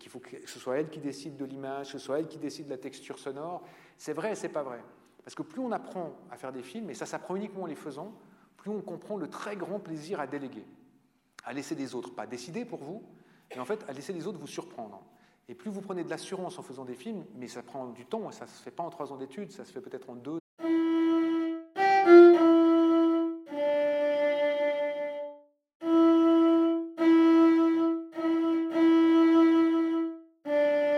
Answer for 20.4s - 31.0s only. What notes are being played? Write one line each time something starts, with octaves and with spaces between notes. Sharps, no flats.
E4
G4
F4
E4
D4
E4
E4
E4
E4
D4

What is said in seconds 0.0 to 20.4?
qu'il faut que ce soit elle qui décide de l'image, que ce soit elle qui décide de la texture sonore. C'est vrai et c'est pas vrai. Parce que plus on apprend à faire des films, et ça s'apprend uniquement en les faisant, plus on comprend le très grand plaisir à déléguer, à laisser des autres, pas décider pour vous, mais en fait à laisser les autres vous surprendre. Et plus vous prenez de l'assurance en faisant des films, mais ça prend du temps, ça ne se fait pas en trois ans d'études, ça se fait peut-être en deux,